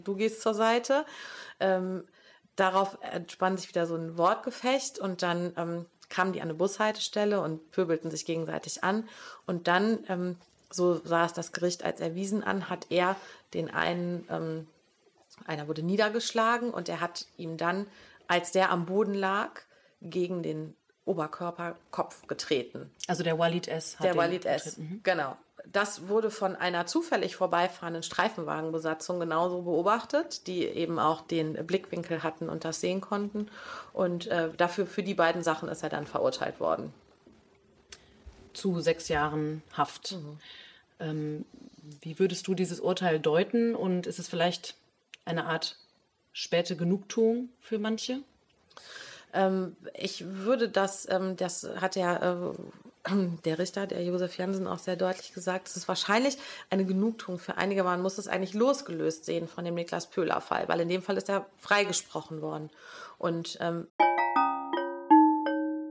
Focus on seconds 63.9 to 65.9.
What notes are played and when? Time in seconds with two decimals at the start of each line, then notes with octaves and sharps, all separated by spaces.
64.00 F4 C#5 D#5 G#5
64.18 F5 A#5
64.36 C#4 A#5 D#6
64.73 F4 C#5
65.10 D#4
65.46 C#5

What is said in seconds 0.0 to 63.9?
du gehst zur Seite. Ähm, darauf entspann sich wieder so ein Wortgefecht und dann ähm, kamen die an eine Bushaltestelle und pöbelten sich gegenseitig an. Und dann, ähm, so sah es das Gericht als erwiesen an, hat er den einen ähm, einer wurde niedergeschlagen und er hat ihm dann, als der am Boden lag, gegen den Oberkörper-Kopf getreten. Also der Walid S. Der Walid S. Mhm. Genau. Das wurde von einer zufällig vorbeifahrenden Streifenwagenbesatzung genauso beobachtet, die eben auch den Blickwinkel hatten und das sehen konnten. Und äh, dafür, für die beiden Sachen ist er dann verurteilt worden. Zu sechs Jahren Haft. Mhm. Ähm, wie würdest du dieses Urteil deuten? Und ist es vielleicht eine Art späte Genugtuung für manche? Ähm, ich würde das, ähm, das hat ja äh, der Richter, der Josef Jansen, auch sehr deutlich gesagt, es ist wahrscheinlich eine Genugtuung für einige, man muss es eigentlich losgelöst sehen von dem Niklas Pöhler-Fall, weil in dem Fall ist er freigesprochen worden und ähm,